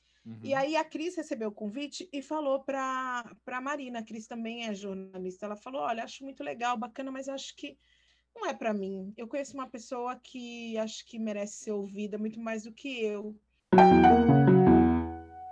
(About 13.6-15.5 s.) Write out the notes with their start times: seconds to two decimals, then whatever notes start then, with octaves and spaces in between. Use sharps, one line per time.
13.72 F#3
13.78 G5
13.91 E2
14.04 F#5
14.10 A#3
14.28 C#3
14.47 F#3
14.66 E2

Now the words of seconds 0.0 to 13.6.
Uhum. E aí a Cris recebeu o convite e falou para a Marina, a Cris também é jornalista, ela falou, olha, acho muito legal, bacana, mas acho que não é para mim. Eu conheço uma pessoa que acho que merece ser ouvida muito mais do que eu.